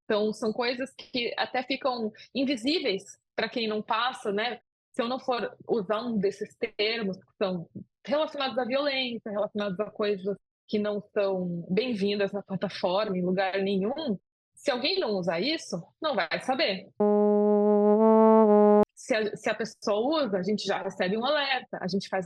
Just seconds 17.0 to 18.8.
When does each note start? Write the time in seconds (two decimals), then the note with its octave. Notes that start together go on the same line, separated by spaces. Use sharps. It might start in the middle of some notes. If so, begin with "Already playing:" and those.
Already playing: G#3
17.97 A3
18.46 G#3